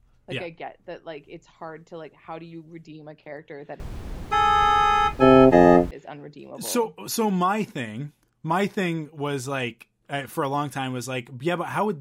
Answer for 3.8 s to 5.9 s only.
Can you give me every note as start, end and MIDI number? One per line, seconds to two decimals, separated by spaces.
4.31 5.07 68
4.31 5.07 69
4.31 5.07 87
5.20 5.51 48
5.20 5.44 69
5.20 5.44 80
5.52 5.79 41
5.52 5.76 68
5.52 5.76 75
5.52 5.76 81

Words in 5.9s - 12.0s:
is unredeemable? So so my thing, my thing was like uh, for a long time was like, yeah, but how would